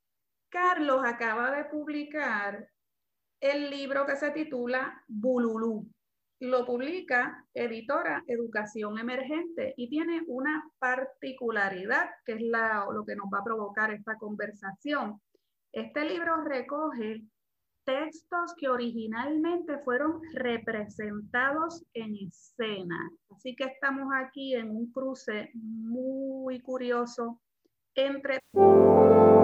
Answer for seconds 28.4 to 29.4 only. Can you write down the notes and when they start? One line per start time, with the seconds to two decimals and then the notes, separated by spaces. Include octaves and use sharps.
28.55 G2 F3 A3 C4 G4
28.94 A4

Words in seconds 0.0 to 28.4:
Carlos acaba de publicar el libro que se titula Bululú. Lo publica editora Educación Emergente y tiene una particularidad que es la, lo que nos va a provocar esta conversación. Este libro recoge textos que originalmente fueron representados en escena. Así que estamos aquí en un cruce muy curioso entre